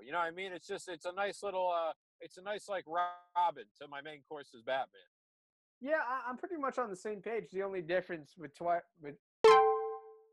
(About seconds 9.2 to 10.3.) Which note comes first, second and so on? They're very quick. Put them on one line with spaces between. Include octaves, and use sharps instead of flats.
A4 C6 G5